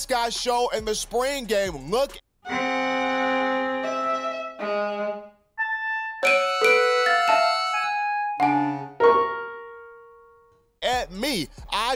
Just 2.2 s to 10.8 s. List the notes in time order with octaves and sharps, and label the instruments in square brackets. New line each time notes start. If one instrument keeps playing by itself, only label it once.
[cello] C4 G#4 [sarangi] F#5
[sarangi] E5
G#3
[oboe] A5
[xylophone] C#5 D7 D#7 [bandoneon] F#5 E6 F#6
[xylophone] A4 D7 [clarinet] B4
[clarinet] F5 [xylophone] A6
[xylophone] E5 A5 E7
[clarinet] G#5
[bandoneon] C#3 [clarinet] D4 [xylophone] F#5 G#5
[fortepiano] A#4 C#6